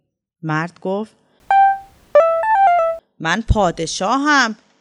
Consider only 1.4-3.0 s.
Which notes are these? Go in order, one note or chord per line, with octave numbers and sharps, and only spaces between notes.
G5
D5
E5
A5
G5
F5
E5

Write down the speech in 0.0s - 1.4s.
مرد گفت